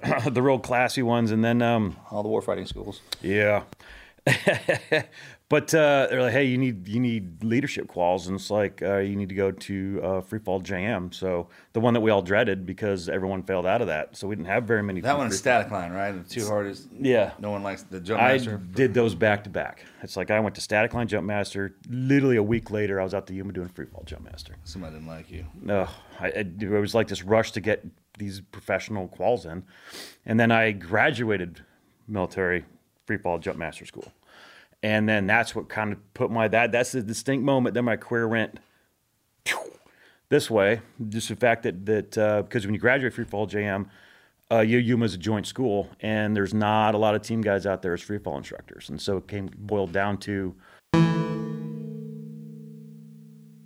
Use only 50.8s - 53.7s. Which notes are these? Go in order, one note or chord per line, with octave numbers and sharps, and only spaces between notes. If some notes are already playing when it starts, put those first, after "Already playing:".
D#3 E3 A3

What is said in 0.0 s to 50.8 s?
the real classy ones. And then um, All the warfighting schools. yeah. but uh, they're like, hey, you need you need leadership quals, and it's like uh, you need to go to uh, Free Fall JM. So the one that we all dreaded because everyone failed out of that, so we didn't have very many. That one's static line, right? The two hardest. Yeah. No one likes the jump Master. I did those back to back. It's like I went to Static Line Jump Master. Literally a week later, I was out the Yuma doing free fall jump master. Somebody didn't like you. No, I, it was like this rush to get these professional quals in, and then I graduated military free fall jump master school, and then that's what kind of put my that that's the distinct moment. Then my career went this way. Just the fact that that because when you graduate free fall JM, uh, you Yuma is a joint school, and there's not a lot of team guys out there as free fall instructors, and so it came boiled down to.